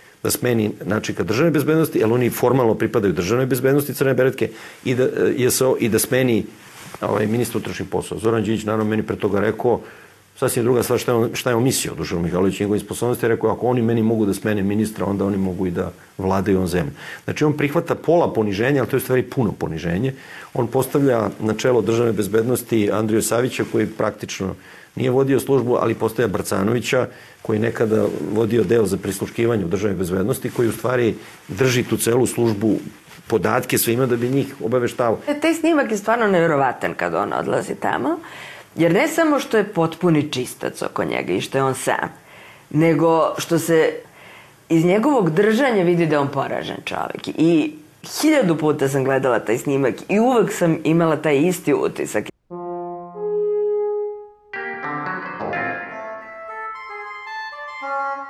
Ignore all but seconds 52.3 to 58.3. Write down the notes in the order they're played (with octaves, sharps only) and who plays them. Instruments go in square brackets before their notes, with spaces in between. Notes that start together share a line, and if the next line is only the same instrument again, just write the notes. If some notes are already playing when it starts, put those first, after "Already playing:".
[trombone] F3
G#4
[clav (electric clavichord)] A#3 G4
D3 C4
F#3
B4 C5
A1 D#2 G#2
C4 E4 F4
[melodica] A3
E5
A4
C6
G#4
C6
A5
D5
C6
C#4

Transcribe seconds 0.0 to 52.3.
da smeni načika državne bezbednosti, jer oni formalno pripadaju državnoj bezbednosti Crne Beretke i da, JSO, i da smeni ovaj, ministar utrošnih poslova. Zoran Đinjić naravno meni pre toga rekao sasvim druga stvar šta je on, šta je on mislio Dušan Mihajlović i njegovim sposobnosti, rekao ako oni meni mogu da smene ministra, onda oni mogu i da vladaju on zemlju. Znači on prihvata pola poniženja, ali to je stvari puno poniženje. On postavlja na čelo državne bezbednosti Andriju Savića koji praktično nije vodio službu, ali postaja Brcanovića koji nekada vodio deo za prisluškivanje u državnoj bezbednosti, koji u stvari drži tu celu službu podatke svima da bi njih obaveštavao. E, taj snimak je stvarno nevjerovatan kad on odlazi tamo, jer ne samo što je potpuni čistac oko njega i što je on sam, nego što se iz njegovog držanja vidi da je on poražen čovek. I hiljadu puta sam gledala taj snimak i uvek sam imala taj isti utisak.